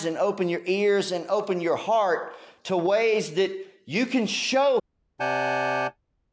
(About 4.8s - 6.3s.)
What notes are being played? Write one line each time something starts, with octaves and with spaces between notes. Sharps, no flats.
C3 D5 F#5 G#5 A5 G6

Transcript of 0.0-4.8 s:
and open your ears and open your heart to ways that you can show